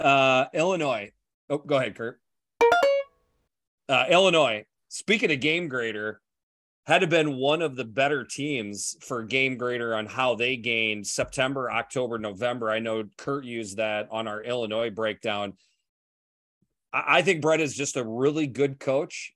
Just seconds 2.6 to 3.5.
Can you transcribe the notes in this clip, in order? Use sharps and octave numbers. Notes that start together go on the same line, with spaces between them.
A#4
F5
C#5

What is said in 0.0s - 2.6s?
Uh, Illinois. Oh, go ahead, Kurt.